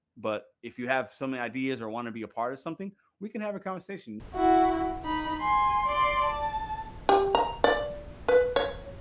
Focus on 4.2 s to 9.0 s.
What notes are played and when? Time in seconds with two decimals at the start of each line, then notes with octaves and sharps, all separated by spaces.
4.34 E4 F#4
5.04 D#4 B5
5.40 G#5 C6
5.86 D5 C6
6.24 A5
7.09 G4
7.35 A#5
7.64 D5
8.28 B4
8.56 C#5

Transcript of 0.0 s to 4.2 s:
But if you have some ideas or want to be a part of something, we can have a conversation.